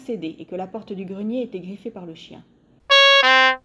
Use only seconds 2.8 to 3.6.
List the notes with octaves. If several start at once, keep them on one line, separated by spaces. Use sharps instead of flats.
C#5
C4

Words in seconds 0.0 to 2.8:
CD et que la porte du grenier était griffée par le chien.